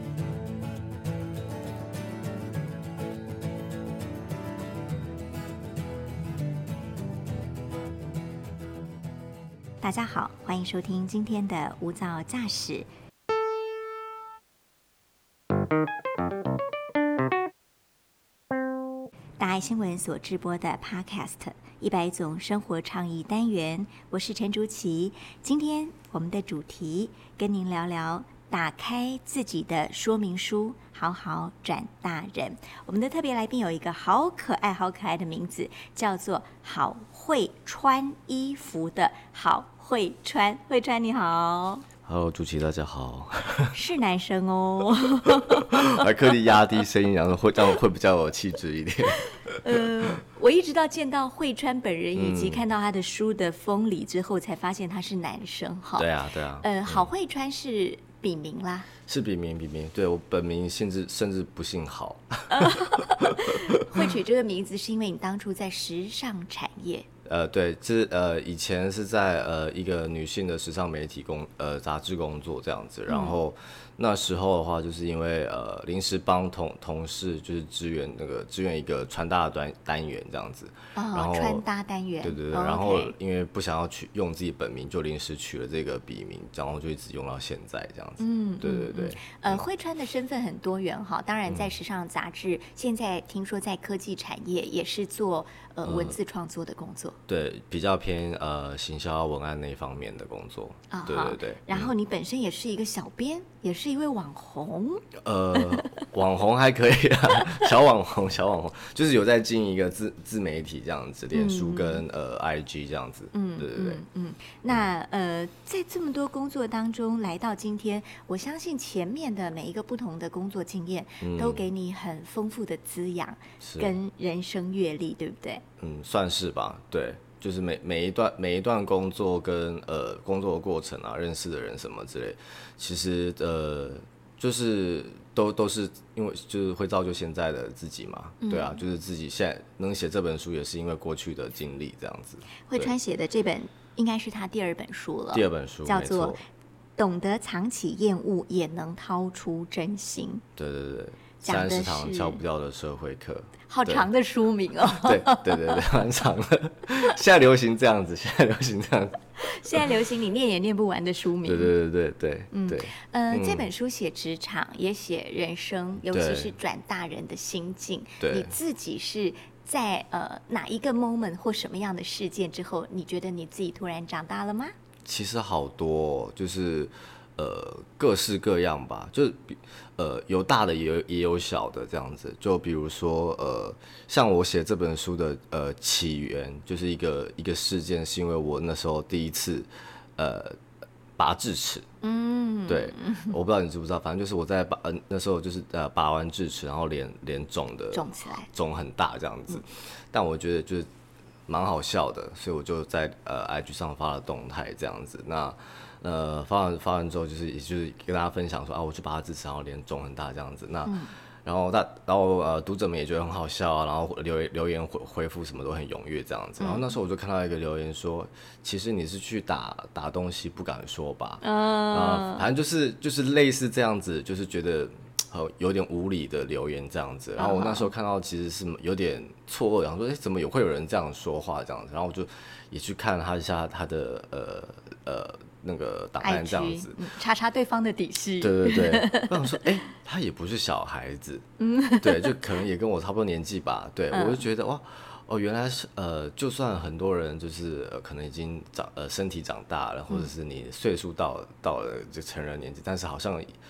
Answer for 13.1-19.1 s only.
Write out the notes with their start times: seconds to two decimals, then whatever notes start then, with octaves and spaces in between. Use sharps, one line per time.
13.29 A4
15.50 G1
15.71 D#3
15.87 G#5
16.05 C5
16.18 F2
16.31 G3
16.45 C2
16.59 C#5
16.73 D5
16.95 D4
17.19 C3
17.32 F#4
18.51 C4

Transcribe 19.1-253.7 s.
大爱新闻所直播的 Podcast 一百种生活倡议单元，我是陈竹琪。今天我们的主题跟您聊聊打开自己的说明书，好好转大人。我们的特别来宾有一个好可爱、好可爱的名字，叫做好会穿衣服的好会穿。会穿你好。Hello，主持大家好，是男生哦，还刻意压低声音，然后会这样会比较有气质一点。呃，我一直到见到惠川本人，以及看到他的书的封里之后，才发现他是男生。哈，对啊，对啊。呃，郝惠川是笔名啦，是笔名，笔名。对我本名甚至甚至不姓郝。会取这个名字是因为你当初在时尚产业。呃，对，这呃以前是在呃一个女性的时尚媒体工呃杂志工作这样子，然后。那时候的话，就是因为呃临时帮同同事就是支援那个支援一个穿搭的单单元这样子，然后穿搭单元，对对对，然后因为不想要取用自己本名，就临时取了这个笔名，然后就一直用到现在这样子。嗯，对对对。呃，会穿的身份很多元哈，当然在时尚杂志，现在听说在科技产业也是做呃文字创作的工作，对，比较偏呃行销文案那方面的工作。啊，对对对。然后你本身也是一个小编，也是。是一位网红，呃，网红还可以啊，小网红，小网红，就是有在经营一个自自媒体这样子，脸书跟呃 IG 这样子，嗯，对对对，嗯，那呃，在这么多工作当中来到今天，我相信前面的每一个不同的工作经验，都给你很丰富的滋养跟人生阅历，对不对？嗯，算是吧，对。就是每每一段每一段工作跟呃工作的过程啊，认识的人什么之类，其实呃就是都都是因为就是会造就现在的自己嘛，对啊，就是自己现在能写这本书也是因为过去的经历这样子。会川写的这本应该是他第二本书了，第二本书叫做《懂得藏起厌恶，也能掏出真心》。对对对。三十堂教不掉的社会课，好长的书名哦。对对对对， 蛮长的。现在流行这样子，现在流行这样子。现在流行你念也念不完的书名。对对对对对，嗯对。呃，这本书写职场，也写人生，尤其是转大人的心境。对。你自己是 在呃哪一个 moment 或什么样的事件之后，你觉得你自己突然长大了吗？其实好多，就是。呃，各式各样吧，就是比呃有大的也有也有小的这样子。就比如说呃，像我写这本书的呃起源，就是一个一个事件，是因为我那时候第一次呃拔智齿。嗯，对，我不知道你知不知道，反正就是我在拔呃那时候就是呃拔完智齿，然后脸脸肿的肿起来，肿很大这样子。但我觉得就是 蛮好笑的，所以我就在呃 IG 上发了动态这样子。那呃，发完发完之后，就是也就是跟大家分享说啊，我去拔智齿，然后脸肿很大这样子。那然后大然后呃，读者们也觉得很好笑啊，然后留留言回回复什么都很踊跃这样子。然后那时候我就看到一个留言说，其实你是去打打东西不敢说吧？啊，反正就是就是类似这样子，就是觉得。有点无理的留言这样子，然后我那时候看到其实是有点错愕，然后说哎，怎么有会有人这样说话这样子？然后我就也去看了他一下他的呃呃那个档案这样子，查查对方的底细。对对对，我想说哎，他也不是小孩子，嗯，对，就可能也跟我差不多年纪吧。对我就觉得哇哦，原来是呃，就算很多人就是可能已经长呃身体长大了，或者是你岁数到到了就成人年纪，但是好像